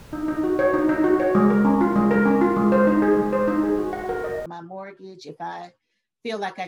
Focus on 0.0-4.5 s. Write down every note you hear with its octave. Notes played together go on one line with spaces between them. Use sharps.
D#4
D#4
F#4
C#5
D#4
D#4
F#4
C#5
G#3
A#4
C#4
F4
G#3
A#4
C#4
F4
G#3
C5
D#4
G#4
G#3
C5
D#4
G#4
F#4
F#5
A#4
D#5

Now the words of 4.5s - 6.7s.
my mortgage, if I feel like I